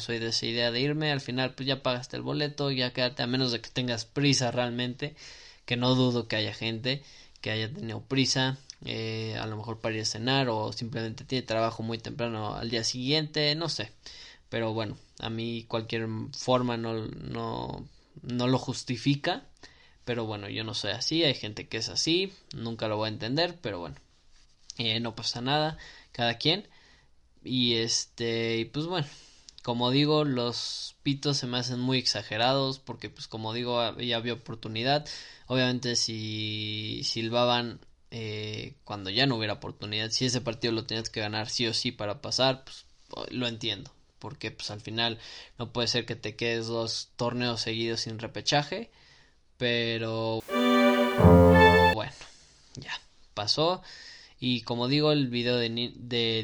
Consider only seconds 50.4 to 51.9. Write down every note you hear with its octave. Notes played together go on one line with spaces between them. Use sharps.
B3 G4 D5
F2
A4 A5